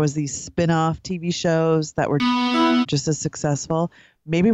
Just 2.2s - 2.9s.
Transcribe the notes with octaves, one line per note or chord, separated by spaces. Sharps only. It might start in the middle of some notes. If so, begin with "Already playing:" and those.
Already playing: B3
E4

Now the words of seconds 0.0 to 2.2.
was these spin-off TV shows that were